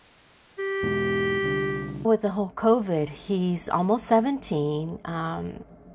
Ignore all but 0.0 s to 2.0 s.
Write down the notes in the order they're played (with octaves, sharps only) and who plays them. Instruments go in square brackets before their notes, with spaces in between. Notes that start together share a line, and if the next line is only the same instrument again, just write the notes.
[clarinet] G4
[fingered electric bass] E2 G#2 B2
C2 D3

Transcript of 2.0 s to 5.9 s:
with the whole COVID, he's almost 17. Um,